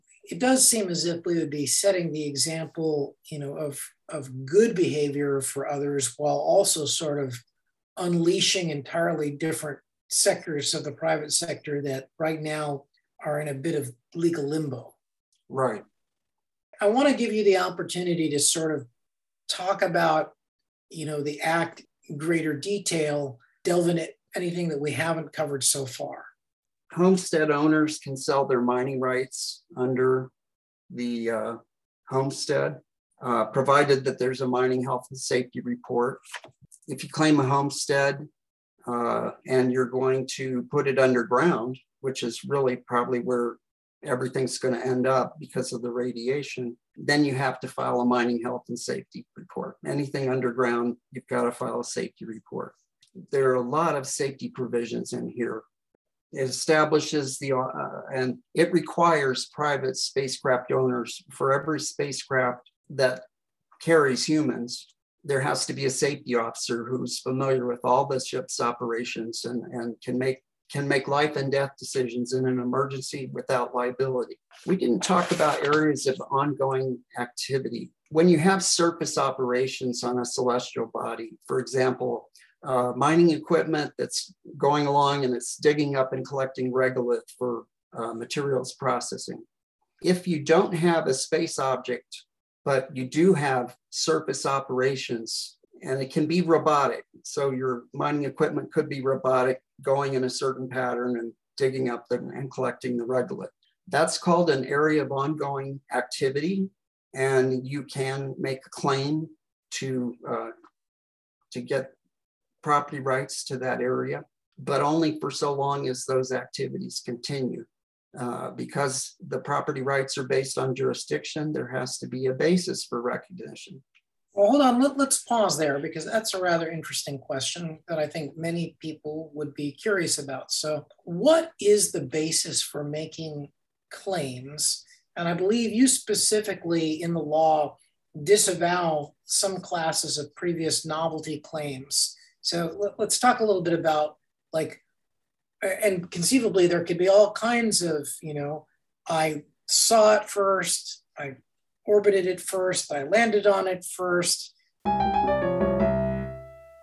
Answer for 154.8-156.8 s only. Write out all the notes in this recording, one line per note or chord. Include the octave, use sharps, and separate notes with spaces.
C2 G#5
C2 G5
G#5
C3 D5
F3 C#5
C2 C#5
C2 E5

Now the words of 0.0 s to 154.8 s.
It does seem as if we would be setting the example, you know, of, of good behavior for others while also sort of unleashing entirely different sectors of the private sector that right now are in a bit of legal limbo. Right. I want to give you the opportunity to sort of talk about, you know, the act in greater detail, delve in it anything that we haven't covered so far? Homestead owners can sell their mining rights under the uh, homestead, uh, provided that there's a mining health and safety report. If you claim a homestead uh, and you're going to put it underground, which is really probably where everything's going to end up because of the radiation, then you have to file a mining health and safety report. Anything underground, you've got to file a safety report there are a lot of safety provisions in here. It establishes the, uh, and it requires private spacecraft owners for every spacecraft that carries humans, there has to be a safety officer who's familiar with all the ship's operations and, and can make can make life and death decisions in an emergency without liability. We didn't talk about areas of ongoing activity. When you have surface operations on a celestial body, for example, uh, mining equipment that's going along and it's digging up and collecting regolith for uh, materials processing. If you don't have a space object, but you do have surface operations, and it can be robotic. So your mining equipment could be robotic, going in a certain pattern and digging up the, and collecting the regolith. That's called an area of ongoing activity, and you can make a claim to uh, to get property rights to that area, but only for so long as those activities continue. Uh, because the property rights are based on jurisdiction, there has to be a basis for recognition. Well, hold on. Let, us pause there because that's a rather interesting question that I think many people would be curious about. So, what is the basis for making claims? And I believe you specifically in the law disavow some classes of previous novelty claims so let, us talk a little bit about like, and conceivably there could be all kinds of, you know, I saw it first, I orbited it first, I landed on it first,